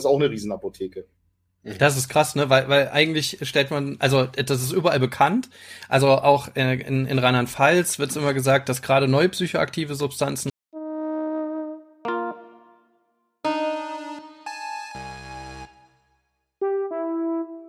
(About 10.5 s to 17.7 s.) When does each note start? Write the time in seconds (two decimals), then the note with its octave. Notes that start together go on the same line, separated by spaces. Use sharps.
10.74 D#4
12.05 A#3 F4
13.45 D4 D#4
14.46 G#5 A5
14.92 C2 G#5
16.61 G4
16.91 E4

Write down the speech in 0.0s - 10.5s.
Das ist auch eine Riesenapotheke. Mhm. Das ist krass, ne? Weil, weil eigentlich stellt man, also das ist überall bekannt. Also auch in, in, in Rheinland-Pfalz wird es immer gesagt, dass gerade neue psychoaktive Substanzen